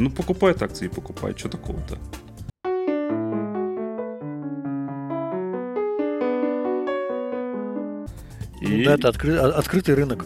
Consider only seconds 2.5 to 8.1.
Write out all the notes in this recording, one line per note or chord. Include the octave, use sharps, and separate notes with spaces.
F#4
D4
A2
G#3
F#4
A3
B4
D3
C#4
C#3
C#3
E4
F#3
B3
G#4
D4
B3
D4
F#4
C#5
B3
B3
G#3
D4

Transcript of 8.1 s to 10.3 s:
И... Ну, да, это откры... открытый рынок.